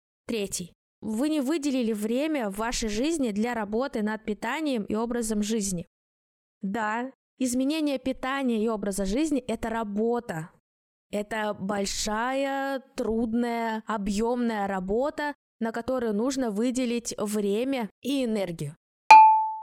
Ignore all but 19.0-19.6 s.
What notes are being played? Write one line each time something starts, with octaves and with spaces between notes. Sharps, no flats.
A5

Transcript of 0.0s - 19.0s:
Третий. Вы не выделили время в вашей жизни для работы над питанием и образом жизни. Да, Изменение питания и образа жизни– это работа. Это большая, трудная, объемная работа, на которую нужно выделить время и энергию.